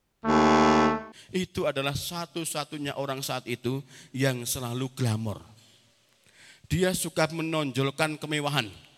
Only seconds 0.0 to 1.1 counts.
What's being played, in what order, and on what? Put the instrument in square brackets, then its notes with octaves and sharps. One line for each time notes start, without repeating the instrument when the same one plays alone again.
[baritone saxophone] D#2 [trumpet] A3